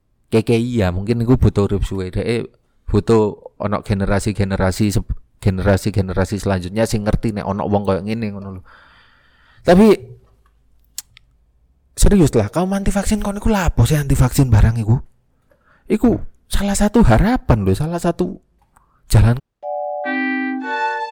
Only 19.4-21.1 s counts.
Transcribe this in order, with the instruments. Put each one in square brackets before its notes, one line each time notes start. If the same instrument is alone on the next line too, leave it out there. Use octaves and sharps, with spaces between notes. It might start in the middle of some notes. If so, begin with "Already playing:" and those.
[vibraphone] D5 F#5 G#5
[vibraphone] C4 D#4 G5 [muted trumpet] G4
[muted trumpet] F#4 [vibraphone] A#4 D5 [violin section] A5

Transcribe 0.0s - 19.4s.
KKI ya mungkin iku butuh urip suwe dhek butuh ono generasi-generasi generasi-generasi selanjutnya sing ngerti nek ono wong koyo ngene ngono. Tapi serius lah, kamu anti vaksin kon iku lapo sih anti vaksin barang iku? Iku salah satu harapan loh, salah satu jalan